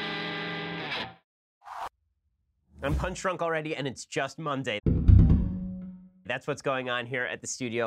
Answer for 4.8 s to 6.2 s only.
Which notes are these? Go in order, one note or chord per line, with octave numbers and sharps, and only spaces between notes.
G2
B3
G2
D#3
F#3